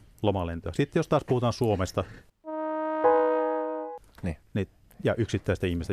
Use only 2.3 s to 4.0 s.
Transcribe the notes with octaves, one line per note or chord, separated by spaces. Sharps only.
D#4
B4 G#5 C6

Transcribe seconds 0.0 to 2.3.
lomalentoja. Sitten jos taas puhutaan Suomesta,